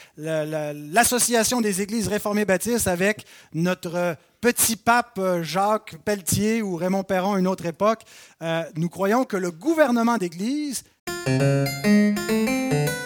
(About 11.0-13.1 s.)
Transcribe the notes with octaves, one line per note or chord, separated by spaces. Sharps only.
F4
C3
C#3
F5
G#3
F4
A3
C4
D3
B4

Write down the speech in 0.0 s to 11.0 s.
l'association des églises réformées baptistes avec notre petit pape euh, Jacques Pelletier ou Raymond Perron une autre époque. Euh, nous croyons que le gouvernement d'église